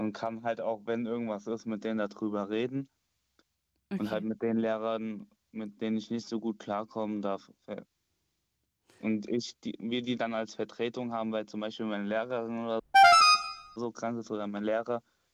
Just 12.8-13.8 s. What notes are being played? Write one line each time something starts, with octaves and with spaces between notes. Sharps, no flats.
G5
F5
E6
D#6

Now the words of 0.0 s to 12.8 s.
und kann halt auch, wenn irgendwas ist, mit denen darüber reden. Okay. Und halt mit den Lehrern, mit denen ich nicht so gut klarkommen darf. Und ich, die, wir die dann als Vertretung haben, weil zum Beispiel meine Lehrerin oder